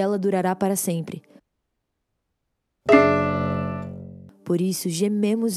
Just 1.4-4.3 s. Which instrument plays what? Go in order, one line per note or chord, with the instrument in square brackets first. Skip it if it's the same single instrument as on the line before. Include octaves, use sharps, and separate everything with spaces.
[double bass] F#1 [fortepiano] D4 E5 [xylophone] G#4 C7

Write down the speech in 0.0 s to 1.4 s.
ela durará para sempre.